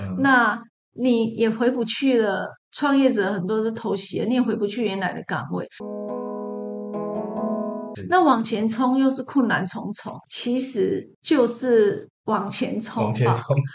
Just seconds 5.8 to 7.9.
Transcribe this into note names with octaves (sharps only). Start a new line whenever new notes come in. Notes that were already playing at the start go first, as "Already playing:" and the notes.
Already playing: G#3 B3 D#4
G#3 B3
E3 G#3
F#3 A3
G#3 B3